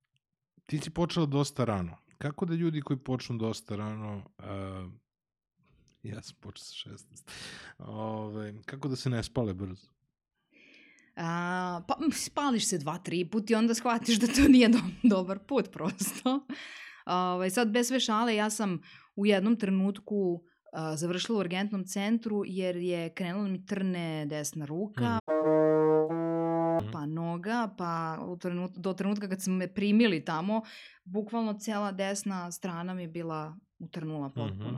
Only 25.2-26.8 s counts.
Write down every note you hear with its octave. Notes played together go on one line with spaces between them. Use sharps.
D#3
D#3
E3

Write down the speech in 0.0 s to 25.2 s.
ti si počela dosta rano. Kako da ljudi koji počnu dosta rano, uh, ja sam počeo sa 16, ove, kako da se ne spale brzo? A, pa spališ se dva, tri put i onda shvatiš da to nije do, dobar put prosto. Ove, sad, bez sve šale, ja sam u jednom trenutku a, završila u urgentnom centru jer je krenula mi trne desna ruka,